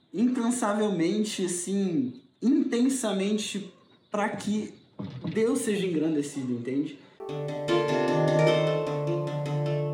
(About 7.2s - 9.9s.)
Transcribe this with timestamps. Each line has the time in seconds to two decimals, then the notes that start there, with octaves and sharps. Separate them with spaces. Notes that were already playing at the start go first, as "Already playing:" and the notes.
Already playing: A3 G4
7.29 D3
7.48 D3
7.68 A#3 F4 A4
7.88 C3 D4
8.08 D#3 D4
8.27 D#3 D4
8.39 A#4
8.47 A3 A4 C5
8.67 A3
8.87 D3
9.07 F3
9.27 D3
9.46 D3
9.66 A3